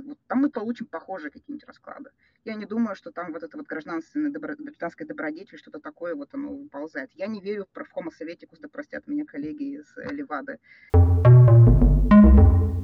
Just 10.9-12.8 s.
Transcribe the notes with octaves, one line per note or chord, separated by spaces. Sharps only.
F2
B2
A#2
G1
G1
G#3
C2
F2